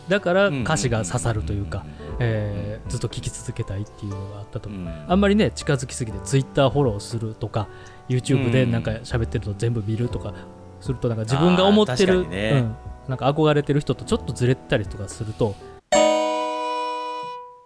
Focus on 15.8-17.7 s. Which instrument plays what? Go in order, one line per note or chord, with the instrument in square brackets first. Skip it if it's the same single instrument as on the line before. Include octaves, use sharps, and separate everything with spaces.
[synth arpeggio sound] A3 D5 [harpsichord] D#4 F#5 [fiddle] B4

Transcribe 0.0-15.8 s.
だから歌詞が刺さるというか、んえーずっと聴き続けたいっていうのがあったと。思う、うん。あんまりね近づきすぎて Twitter フォローするとか YouTube でなんか喋ってるの全部見るとか するとなんか自分が思ってる、ね。うん、なんか憧れてる人とちょっとずれたりとかすると